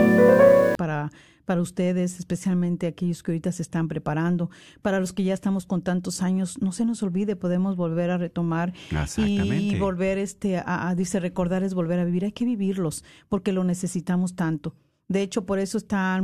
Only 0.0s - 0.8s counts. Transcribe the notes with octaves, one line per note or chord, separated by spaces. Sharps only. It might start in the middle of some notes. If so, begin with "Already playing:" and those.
Already playing: A2 F#3 B3 D5
B4
C5
C#5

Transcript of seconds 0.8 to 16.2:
para, para ustedes, especialmente aquellos que ahorita se están preparando. Para los que ya estamos con tantos años, no se nos olvide, podemos volver a retomar y volver este a, a- dice recordar es volver a vivir, hay que vivirlos porque lo necesitamos tanto. De hecho, por eso están